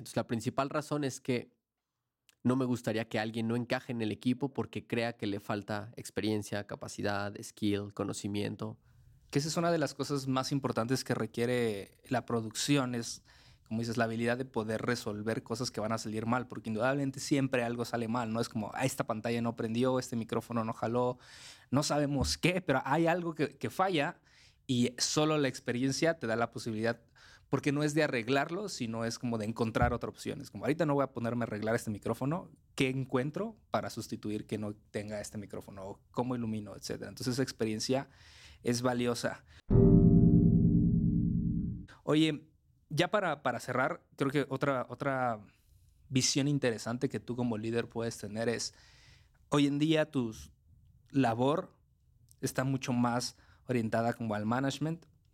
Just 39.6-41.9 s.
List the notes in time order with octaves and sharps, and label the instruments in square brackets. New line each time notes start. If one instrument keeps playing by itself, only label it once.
[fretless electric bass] E1 A#1 G2